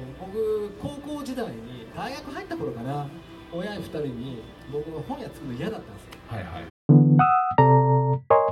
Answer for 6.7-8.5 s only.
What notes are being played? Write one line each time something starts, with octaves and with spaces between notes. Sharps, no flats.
D3 E3 B3
F#5 D#6 E6
C3 A4 D5 A#5
A#4 C#5 D#5 G#5 C6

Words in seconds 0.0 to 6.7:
僕高校時代に大学入った頃かな 親2人に 僕の本屋作るの嫌だったんですよはいはい。